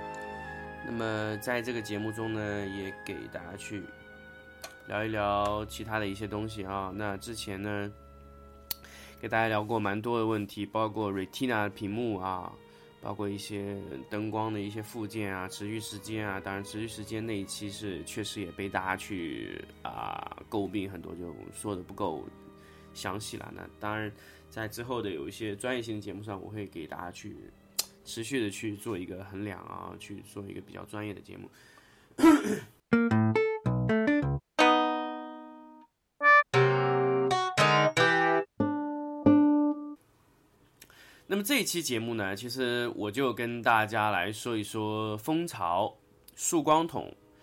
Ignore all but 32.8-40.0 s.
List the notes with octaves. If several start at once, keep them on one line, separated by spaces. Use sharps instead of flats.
A#3
A2
A4
B1
A3
D4
C#2
B3 D#4
D5
C3 F#3 A#3
F#4
D3 G#3 D#4 A#4
E3 G4
D4
D4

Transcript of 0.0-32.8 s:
那么在这个节目中呢，也给大家去聊一聊其他的一些东西啊。那之前呢，给大家聊过蛮多的问题，包括 Retina 屏幕啊。包括一些灯光的一些附件啊，持续时间啊，当然持续时间那一期是确实也被大家去啊诟病很多，就说的不够详细了。那当然在之后的有一些专业性的节目上，我会给大家去持续的去做一个衡量啊，去做一个比较专业的节目。